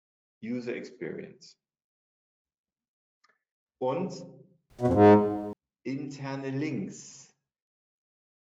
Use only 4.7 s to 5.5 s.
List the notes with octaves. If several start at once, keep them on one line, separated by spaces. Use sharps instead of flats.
B2
F2
G#2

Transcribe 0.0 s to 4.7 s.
User Experience. Und